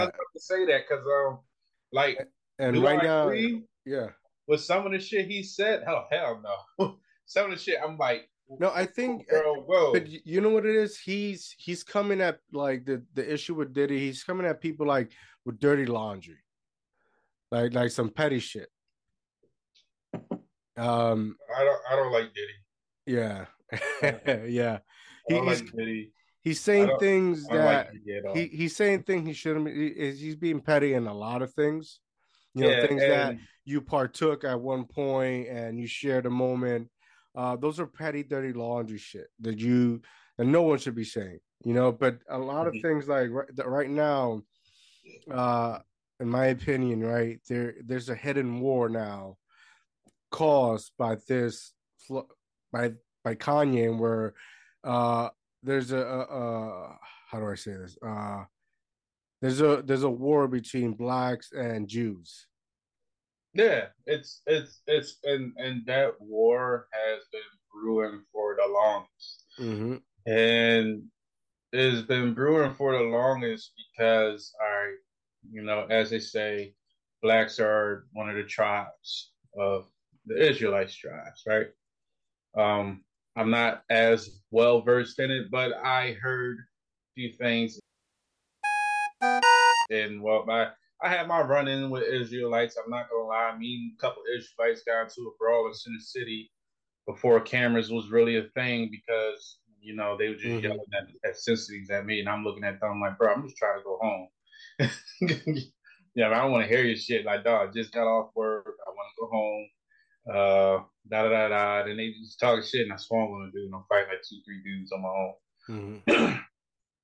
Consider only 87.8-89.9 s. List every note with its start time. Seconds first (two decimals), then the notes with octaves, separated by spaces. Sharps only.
88.64 G#5
89.22 B3 G5
89.43 B4 A#5